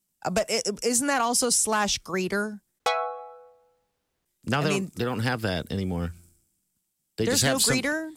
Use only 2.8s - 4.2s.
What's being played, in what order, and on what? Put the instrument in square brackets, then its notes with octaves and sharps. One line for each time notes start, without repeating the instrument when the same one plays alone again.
[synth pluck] B4 E5 F#5 G#5 C#6 E6